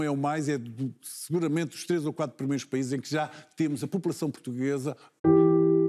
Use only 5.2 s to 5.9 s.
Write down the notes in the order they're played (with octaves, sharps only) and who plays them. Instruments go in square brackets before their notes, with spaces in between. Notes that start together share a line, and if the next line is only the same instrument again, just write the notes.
[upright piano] E3 G4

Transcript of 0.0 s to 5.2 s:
é o mais, é do, seguramente os três ou quatro primeiros países em que já temos a população portuguesa